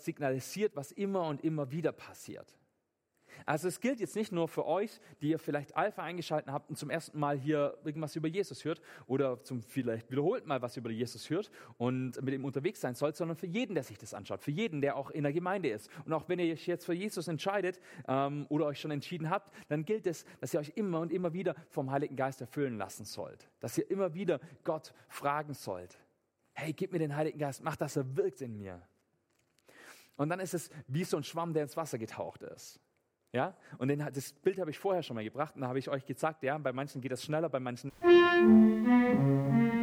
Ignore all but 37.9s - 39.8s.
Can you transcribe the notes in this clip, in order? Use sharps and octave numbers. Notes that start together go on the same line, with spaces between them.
F4
A3
B3
C#3
A#3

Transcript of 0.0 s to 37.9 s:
signalisiert, was immer und immer wieder passiert. Also es gilt jetzt nicht nur für euch, die ihr vielleicht Alpha eingeschaltet habt und zum ersten Mal hier irgendwas über Jesus hört oder zum vielleicht wiederholt mal was über Jesus hört und mit ihm unterwegs sein sollt, sondern für jeden, der sich das anschaut, für jeden, der auch in der Gemeinde ist. Und auch wenn ihr euch jetzt für Jesus entscheidet ähm, oder euch schon entschieden habt, dann gilt es, dass ihr euch immer und immer wieder vom Heiligen Geist erfüllen lassen sollt. Dass ihr immer wieder Gott fragen sollt. Hey, gib mir den Heiligen Geist, mach, dass er wirkt in mir. Und dann ist es wie so ein Schwamm, der ins Wasser getaucht ist. Ja? Und den, das Bild habe ich vorher schon mal gebracht und da habe ich euch gezeigt, ja, bei manchen geht das schneller, bei manchen